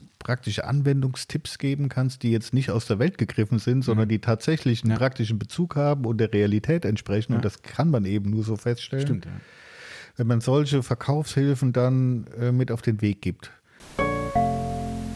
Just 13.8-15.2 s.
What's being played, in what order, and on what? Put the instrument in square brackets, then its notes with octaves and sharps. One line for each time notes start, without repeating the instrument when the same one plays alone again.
[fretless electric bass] A#1 D3 [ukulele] C#5
[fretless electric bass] F1 C3 A3 [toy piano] F5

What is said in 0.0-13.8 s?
praktische Anwendungstipps geben kannst, die jetzt nicht aus der Welt gegriffen sind, sondern mhm. die tatsächlich einen ja. praktischen Bezug haben und der Realität entsprechen. Ja. Und das kann man eben nur so feststellen. Stimmt, ja. Wenn man solche Verkaufshilfen dann äh, mit auf den Weg gibt.